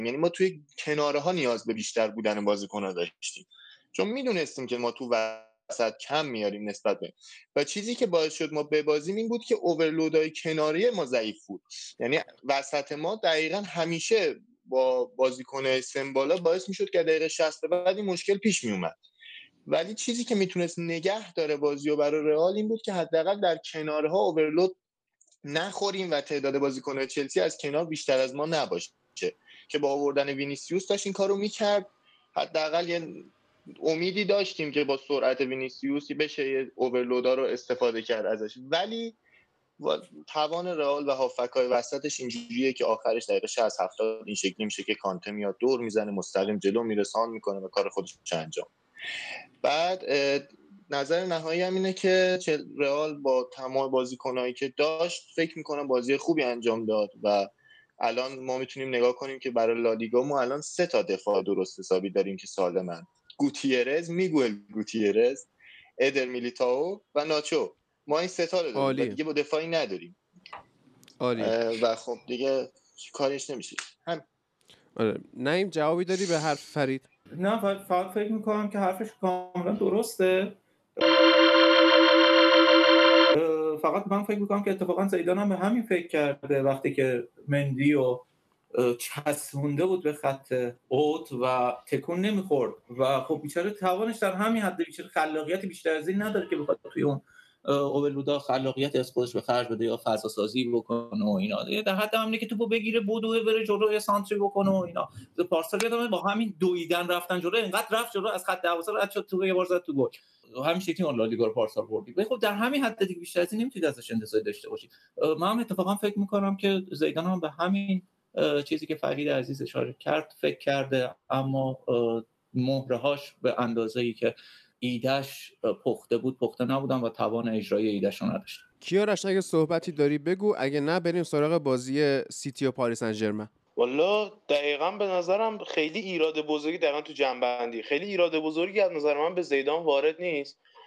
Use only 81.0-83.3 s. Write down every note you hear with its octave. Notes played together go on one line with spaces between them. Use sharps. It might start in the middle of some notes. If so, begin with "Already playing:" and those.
E4 C5 D5 A#5 C6 F6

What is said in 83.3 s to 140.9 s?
فقط من فکر می‌کنم که اتفاقا زیدان هم به همین فکر کرده وقتی که مندی و چسبونده بود به خط اوت و تکون نمی‌خورد. و خب بیچاره توانش در همین حد بیچاره خلاقیت بیشتر از این نداره که بخواد توی اون اوورلودا خلاقیت از خودش به خرج بده یا فضا سازی بکنه و اینا. در حد همینه که توپو بگیره بودوه بره جلو سانتری بکنه و اینا. پارسال یادم با همین دویدن رفتن جلو اینقدر رفت جلو از خط 12 رد شد تو یه بار زد تو گل. همین شکلی اون لالیگا پارسال بردی خب در همین حد دیگه بیشتر از این نمی‌تونید ازش انتظار داشته باشید من هم اتفاقا فکر می‌کنم که زیدان هم به همین چیزی که فرید عزیز اشاره کرد فکر کرده اما مهرهاش به اندازه ای که ایدش پخته بود پخته نبودن و توان اجرای ایدش رو نداشت کیارش اگه صحبتی داری بگو اگه نه بریم سراغ بازی سیتی و پاریس سن والا دقیقا به نظرم خیلی ایراد بزرگی دقیقا تو جنبندی خیلی ایراد بزرگی از نظر من به زیدان وارد نیست.